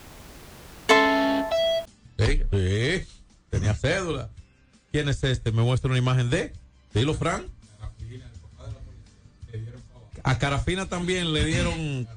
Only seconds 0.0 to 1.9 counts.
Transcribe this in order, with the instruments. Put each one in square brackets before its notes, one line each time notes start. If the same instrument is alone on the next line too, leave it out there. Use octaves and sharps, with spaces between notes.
[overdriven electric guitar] C#2 C#4 [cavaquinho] A4 E5 C6
[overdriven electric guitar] E5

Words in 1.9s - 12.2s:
¿Sí? Sí, tenía cédula. ¿Quién es este? Me muestra una imagen de. Dilo, Fran. A Carafina también le dieron.